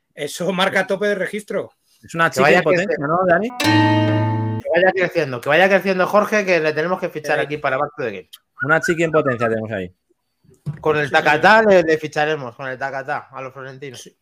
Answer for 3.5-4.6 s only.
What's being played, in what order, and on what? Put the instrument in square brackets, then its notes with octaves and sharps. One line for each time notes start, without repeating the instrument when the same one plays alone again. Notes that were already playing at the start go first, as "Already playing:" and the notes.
Already playing: [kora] B3
[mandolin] D4
[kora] A2 [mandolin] D#4
[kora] A2